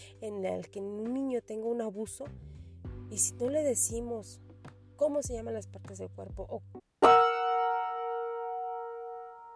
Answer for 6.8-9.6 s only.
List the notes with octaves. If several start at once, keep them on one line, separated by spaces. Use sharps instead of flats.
A#4 F#5 E6